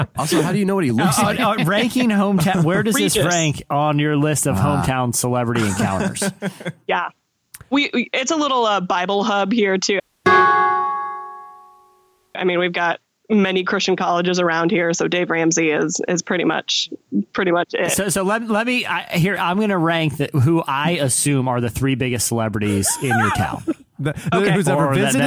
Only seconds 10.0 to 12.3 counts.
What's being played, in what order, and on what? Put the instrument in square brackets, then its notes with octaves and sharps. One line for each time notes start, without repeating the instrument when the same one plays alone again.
[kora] F#4 G#4